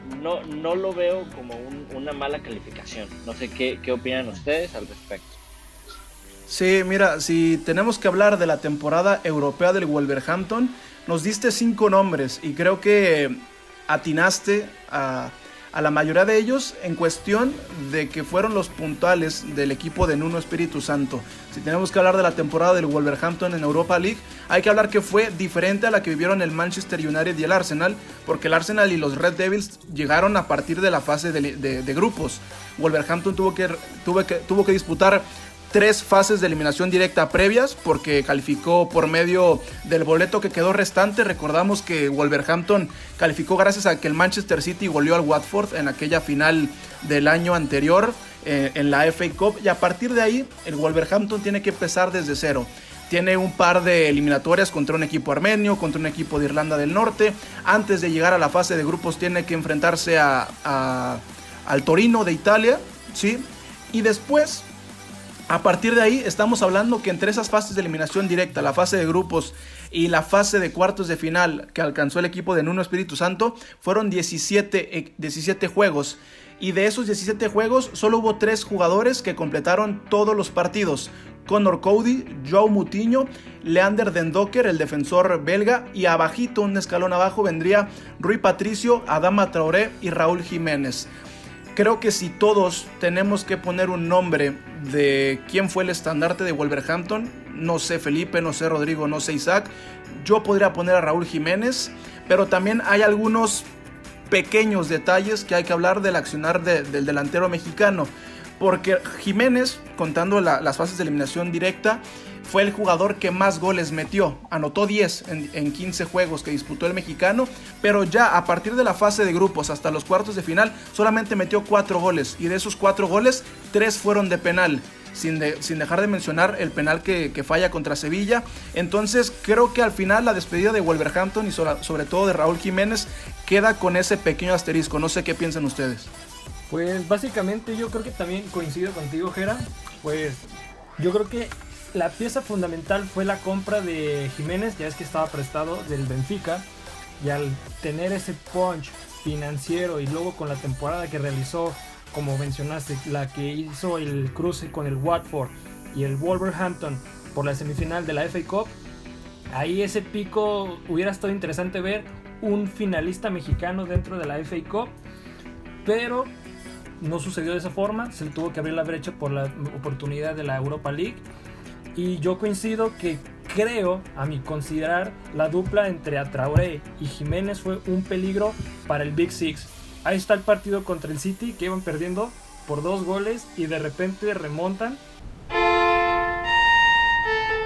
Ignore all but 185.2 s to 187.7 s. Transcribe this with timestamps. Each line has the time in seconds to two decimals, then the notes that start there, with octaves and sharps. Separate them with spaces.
185.51 F4 A4
186.46 A#5
187.24 A4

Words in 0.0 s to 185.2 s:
no, no lo veo como una mala calificación. No sé qué, qué opinan ustedes al respecto. Sí, mira, si tenemos que hablar de la temporada europea del Wolverhampton, nos diste cinco nombres y creo que atinaste a, la mayoría de ellos en cuestión de que fueron los puntuales del equipo de Nuno Espíritu Santo. Si tenemos que hablar de la temporada del Wolverhampton en Europa League, hay que hablar que fue diferente a la que vivieron el Manchester United y el Arsenal, porque el Arsenal y los Red Devils llegaron a partir de la fase de, grupos. Wolverhampton tuvo que, tuvo que, tuvo que disputar tres fases de eliminación directa previas porque calificó por medio del boleto que quedó restante. Recordamos que Wolverhampton calificó gracias a que el Manchester City goleó al Watford en aquella final del año anterior eh, en la FA Cup y a partir de ahí el Wolverhampton tiene que empezar desde cero. Tiene un par de eliminatorias contra un equipo armenio, contra un equipo de Irlanda del Norte. Antes de llegar a la fase de grupos tiene que enfrentarse a, al Torino de Italia, ¿sí? Y después a partir de ahí estamos hablando que entre esas fases de eliminación directa, la fase de grupos y la fase de cuartos de final que alcanzó el equipo de Nuno Espíritu Santo, fueron 17, 17 eh, juegos. Y de esos 17 juegos solo hubo 3 jugadores que completaron todos los partidos. Conor Cody, Joe Mutiño, Leander Dendocker, el defensor belga, y abajito, un escalón abajo, vendría Rui Patricio, Adama Traoré y Raúl Jiménez. Creo que si todos tenemos que poner un nombre de quién fue el estandarte de Wolverhampton, no sé Felipe, no sé Rodrigo, no sé Isaac, yo podría poner a Raúl Jiménez, pero también hay algunos pequeños detalles que hay que hablar del accionar del delantero mexicano, porque Jiménez, contando las fases de eliminación directa, fue el jugador que más goles metió. Anotó 10 en, 15 juegos que disputó el mexicano, pero ya a partir de la fase de grupos hasta los cuartos de final solamente metió 4 goles y de esos 4 goles 3 fueron de penal. Sin, dejar de mencionar el penal que, falla contra Sevilla. Entonces creo que al final la despedida de Wolverhampton y sobre, todo de Raúl Jiménez queda con ese pequeño asterisco. No sé qué piensan ustedes. Pues básicamente yo creo que también coincido contigo, Jera. Pues yo creo que la pieza fundamental fue la compra de Jiménez, ya es que estaba prestado del Benfica, y al tener ese punch financiero y luego con la temporada que realizó, como mencionaste, la que hizo el cruce con el Watford y el Wolverhampton por la semifinal de la FA Cup, ahí ese pico hubiera estado interesante ver un finalista mexicano dentro de la FA Cup, pero no sucedió de esa forma, se tuvo que abrir la brecha por la oportunidad de la Europa League y yo coincido que creo, a mi considerar, la dupla entre Atraoré y Jiménez fue un peligro para el Big Six. Ahí está el partido contra el City que iban perdiendo por dos goles y de repente remontan